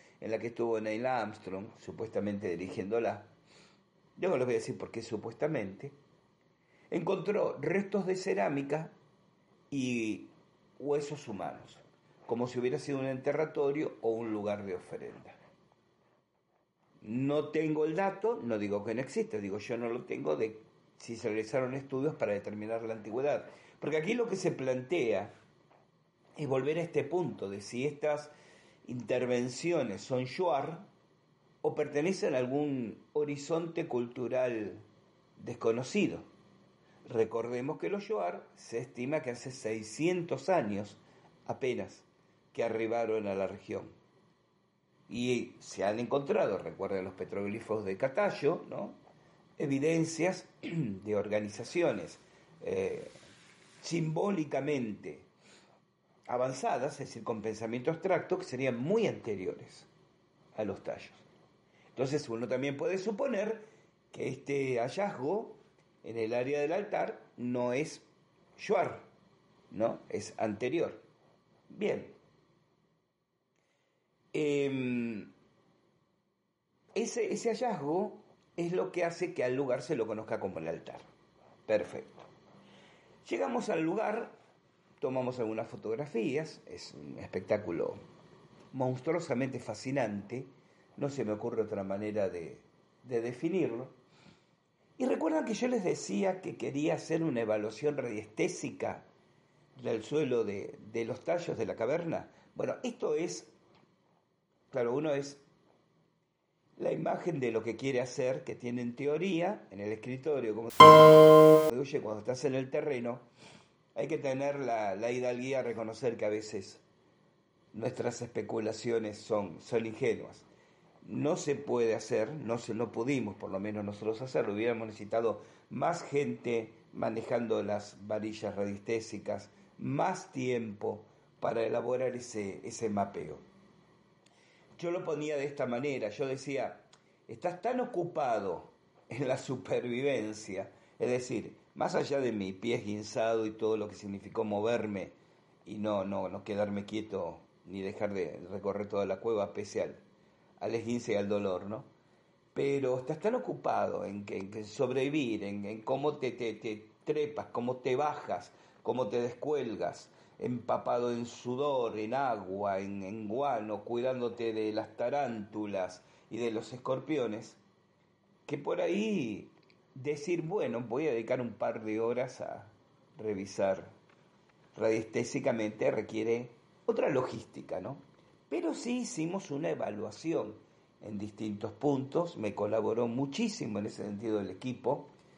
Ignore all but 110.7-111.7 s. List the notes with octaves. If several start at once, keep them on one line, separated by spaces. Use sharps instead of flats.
D#3 C6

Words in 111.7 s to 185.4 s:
digo yo, cuando estás en el terreno, hay que tener la, la hidalguía a reconocer que a veces nuestras especulaciones son, son ingenuas no se puede hacer, no, se, no pudimos por lo menos nosotros hacerlo, hubiéramos necesitado más gente manejando las varillas radiestésicas, más tiempo para elaborar ese, ese mapeo. Yo lo ponía de esta manera, yo decía, estás tan ocupado en la supervivencia, es decir, más allá de mi pie guinzado y todo lo que significó moverme y no, no, no quedarme quieto ni dejar de recorrer toda la cueva especial al esguince y al dolor, ¿no? Pero estás tan ocupado en, que, sobrevivir, en, cómo te, te, trepas, cómo te bajas, cómo te descuelgas, empapado en sudor, en agua, en, guano, cuidándote de las tarántulas y de los escorpiones, que por ahí decir, bueno, voy a dedicar un par de horas a revisar radiestésicamente requiere otra logística, ¿no? Pero sí hicimos una evaluación en distintos puntos, me colaboró muchísimo en ese sentido el equipo,